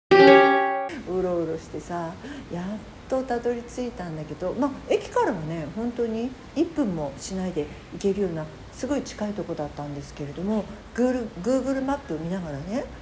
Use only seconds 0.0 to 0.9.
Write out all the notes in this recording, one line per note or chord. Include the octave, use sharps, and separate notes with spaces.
G4
C#4
C#5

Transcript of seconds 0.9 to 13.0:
うろうろしてさやっ とたどり着いたんだけど、まあ、駅からはね本当に1分もしないで行けるようなすごい近いとこだったんですけれども Google, Google マップ見ながらね